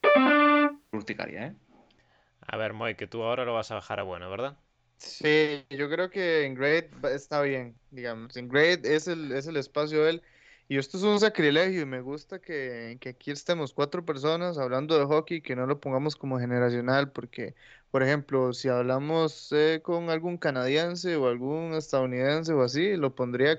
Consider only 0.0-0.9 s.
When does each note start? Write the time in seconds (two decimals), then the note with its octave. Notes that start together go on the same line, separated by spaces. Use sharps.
0.05 D5
0.16 C4
0.26 D4